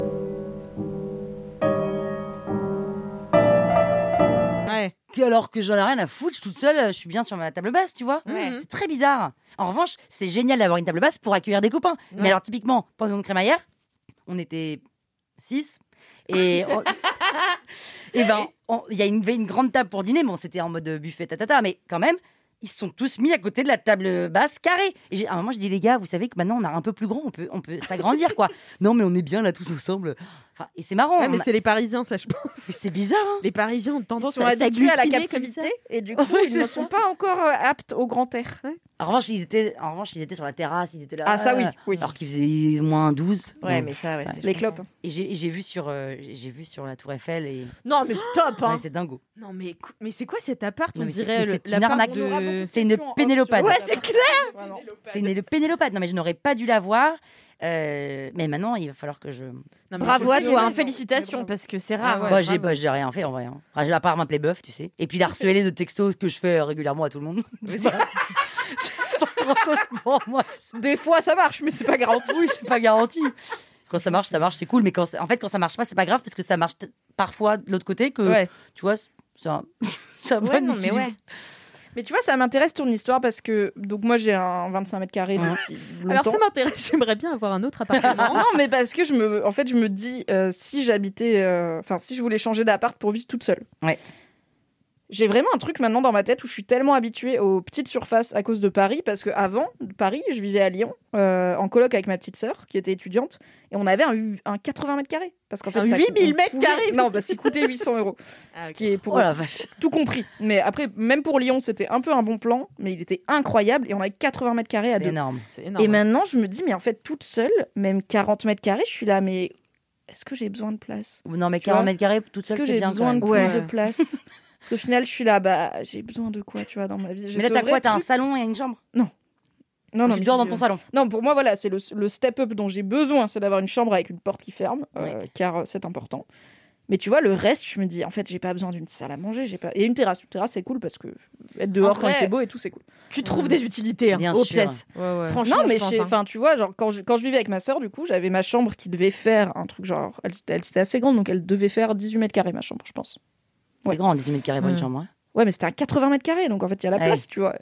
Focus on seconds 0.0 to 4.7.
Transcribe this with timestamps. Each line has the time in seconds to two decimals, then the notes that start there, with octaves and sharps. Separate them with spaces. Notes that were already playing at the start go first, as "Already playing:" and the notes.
Already playing: G#2 D#3 G3 B4 C#5
0.77 G#2 D#3 G3
1.61 G#2 D#3 G3 C#5 D#5
2.47 G#2 D#3 G3
3.33 C2 A#2 F3 D5 E5
3.70 F5
3.76 D5 E5
4.13 F5
4.19 C2 A#2 F3 D5 E5